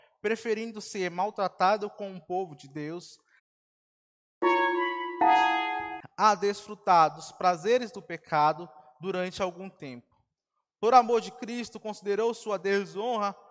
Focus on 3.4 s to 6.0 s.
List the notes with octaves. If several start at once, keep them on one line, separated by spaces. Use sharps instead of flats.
E4 F4 C#5
B5
E4 G#4 F5 F#5 A5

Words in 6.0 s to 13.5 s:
a desfrutar dos prazeres do pecado durante algum tempo. Por amor de Cristo, considerou sua desonra